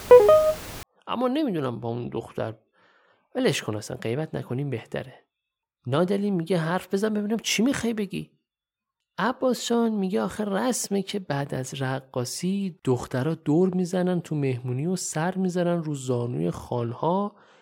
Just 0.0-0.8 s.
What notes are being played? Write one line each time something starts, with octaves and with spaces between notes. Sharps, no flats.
B4
G#4
D#5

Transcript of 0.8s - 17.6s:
اما نمی‌دونم با اون دختر ولش کن اصلا غیبت نکنیم بهتره. نادلی میگه حرف بزن ببینم چی می‌خوای بگی. عباس جان میگه آخه رسمه که بعد از رقاصی دخترها دور می‌زنن تو مهمونی و سر می‌زنن رو زانوی خانها